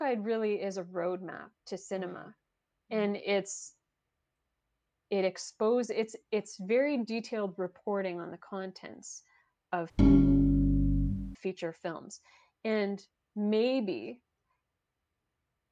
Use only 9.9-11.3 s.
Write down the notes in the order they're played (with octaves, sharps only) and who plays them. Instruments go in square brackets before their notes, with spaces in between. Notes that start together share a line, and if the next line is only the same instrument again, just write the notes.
[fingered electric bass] G1 G3 C#4